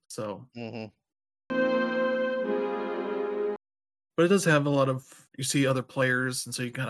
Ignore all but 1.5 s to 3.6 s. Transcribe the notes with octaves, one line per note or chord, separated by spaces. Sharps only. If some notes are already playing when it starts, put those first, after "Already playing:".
Already playing: F3 A#3 C4 D#4 C5
G3 G#3 C4 F4 G#4
G#3 G#4